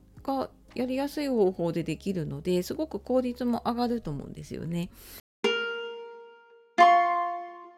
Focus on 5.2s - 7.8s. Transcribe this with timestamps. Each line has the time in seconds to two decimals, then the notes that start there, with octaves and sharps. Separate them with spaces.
5.44 A#4
6.78 F4 C6 C#6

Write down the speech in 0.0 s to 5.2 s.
がやりやすい方法でできるのですごく効率も上がると思うんですよね。